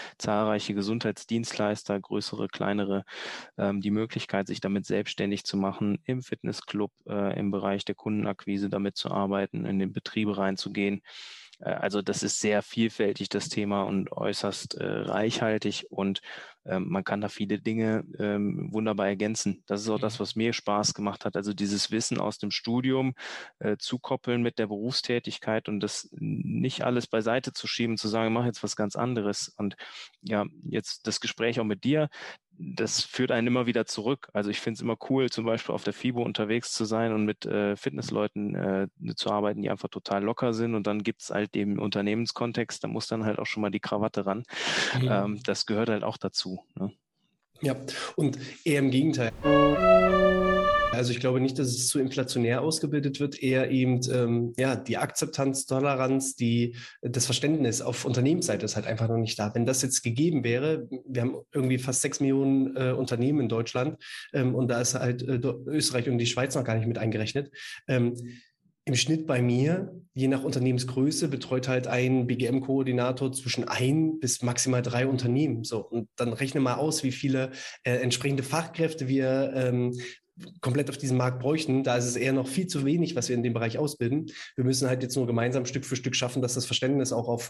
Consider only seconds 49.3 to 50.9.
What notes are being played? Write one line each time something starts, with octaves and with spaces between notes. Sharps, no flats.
D3 C#5
F#3 E5
D5
D5